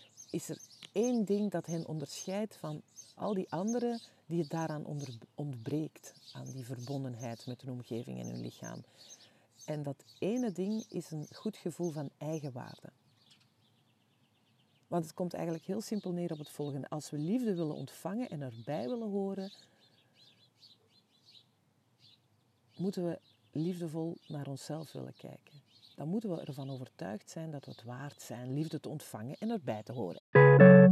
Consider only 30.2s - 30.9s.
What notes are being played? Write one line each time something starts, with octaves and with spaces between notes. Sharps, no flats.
C#3 G#4 B4
F#3 A4 C#5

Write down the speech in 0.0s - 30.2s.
is er één ding dat hen onderscheidt van al die anderen die het daaraan ontbreekt, aan die verbondenheid met hun omgeving en hun lichaam. En dat ene ding is een goed gevoel van eigenwaarde. Want het komt eigenlijk heel simpel neer op het volgende. Als we liefde willen ontvangen en erbij willen horen, moeten we liefdevol naar onszelf willen kijken. Dan moeten we ervan overtuigd zijn dat we het waard zijn liefde te ontvangen en erbij te horen.